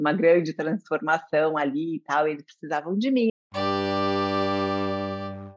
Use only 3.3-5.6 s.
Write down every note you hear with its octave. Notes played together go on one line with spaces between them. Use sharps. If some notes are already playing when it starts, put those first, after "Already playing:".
G2 G4 D5